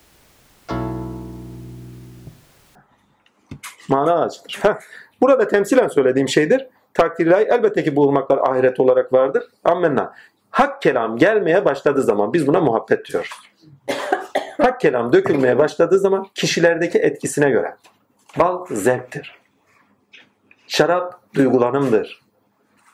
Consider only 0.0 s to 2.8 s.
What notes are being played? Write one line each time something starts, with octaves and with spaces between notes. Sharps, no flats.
B1 E4 A4 C#5 F5